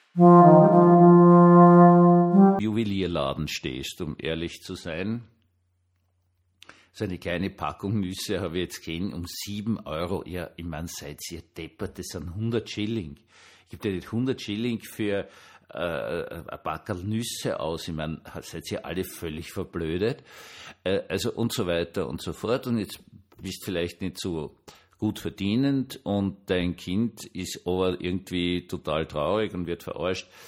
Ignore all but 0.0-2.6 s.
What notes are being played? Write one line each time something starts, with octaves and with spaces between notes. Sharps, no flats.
F3
D#3
G3
F3
F3
G3